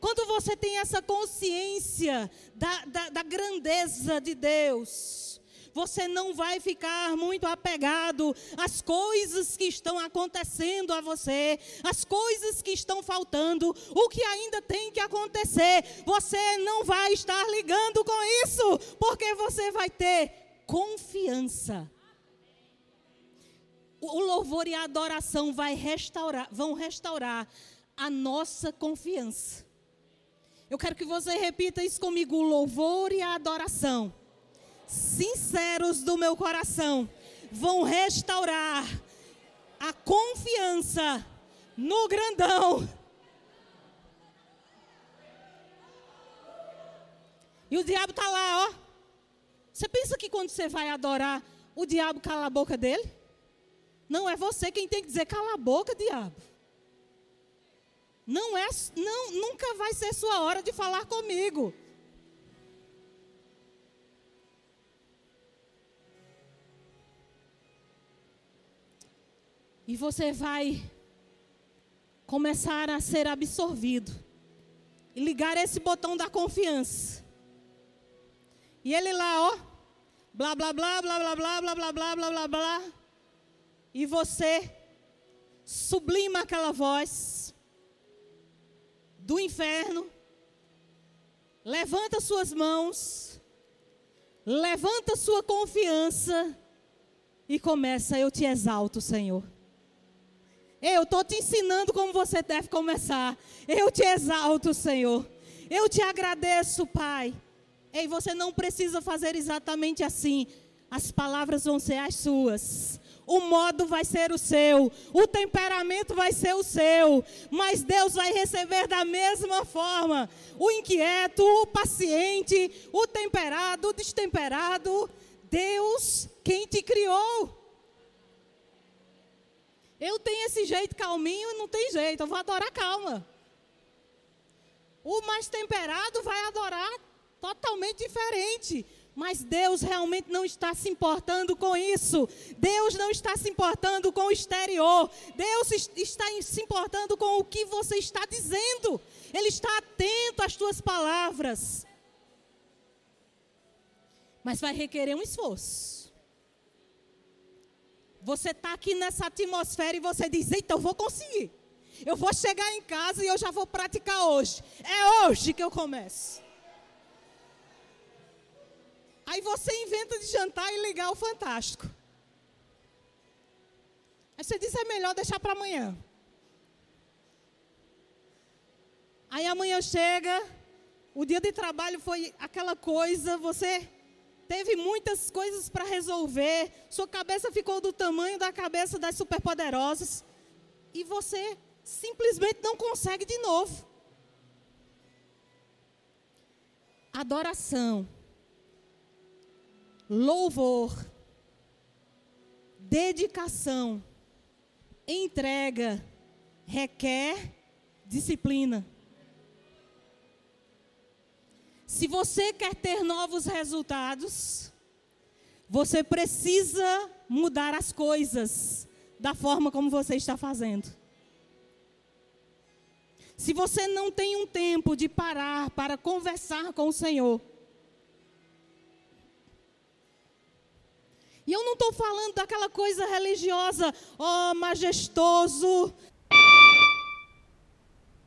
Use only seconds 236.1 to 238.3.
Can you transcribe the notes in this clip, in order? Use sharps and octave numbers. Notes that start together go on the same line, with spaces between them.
D6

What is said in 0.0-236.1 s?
Quando você tem essa consciência da, da, da grandeza de Deus, você não vai ficar muito apegado às coisas que estão acontecendo a você, às coisas que estão faltando, o que ainda tem que acontecer. Você não vai estar ligando com isso, porque você vai ter confiança o louvor e a adoração vai restaurar, vão restaurar a nossa confiança. Eu quero que você repita isso comigo: o louvor e a adoração, sinceros do meu coração, vão restaurar a confiança no grandão. E o diabo está lá, ó. Você pensa que quando você vai adorar, o diabo cala a boca dele? Não é você quem tem que dizer cala a boca, diabo. Não é, não, nunca vai ser sua hora de falar comigo. E você vai começar a ser absorvido e ligar esse botão da confiança. E ele lá, ó, blá blá blá blá blá blá blá blá blá blá blá blá e você sublima aquela voz do inferno, levanta suas mãos, levanta sua confiança e começa: Eu te exalto, Senhor. Eu estou te ensinando como você deve começar. Eu te exalto, Senhor. Eu te agradeço, Pai. E você não precisa fazer exatamente assim. As palavras vão ser as suas o modo vai ser o seu, o temperamento vai ser o seu, mas Deus vai receber da mesma forma o inquieto, o paciente, o temperado, o destemperado. Deus, quem te criou. Eu tenho esse jeito calminho, não tem jeito, eu vou adorar calma. O mais temperado vai adorar totalmente diferente. Mas Deus realmente não está se importando com isso. Deus não está se importando com o exterior. Deus está se importando com o que você está dizendo. Ele está atento às tuas palavras. Mas vai requerer um esforço. Você está aqui nessa atmosfera e você diz: Eita, eu vou conseguir. Eu vou chegar em casa e eu já vou praticar hoje. É hoje que eu começo. Aí você inventa de jantar e ligar o Fantástico. Aí você diz, é melhor deixar para amanhã. Aí amanhã chega, o dia de trabalho foi aquela coisa, você teve muitas coisas para resolver, sua cabeça ficou do tamanho da cabeça das superpoderosas e você simplesmente não consegue de novo. Adoração, louvor, dedicação, entrega, requer disciplina. Se você quer ter novos resultados, você precisa mudar as coisas da forma como você está fazendo. Se você não tem um tempo de parar para conversar com o Senhor, E eu não estou falando daquela coisa religiosa, ó, oh, majestoso,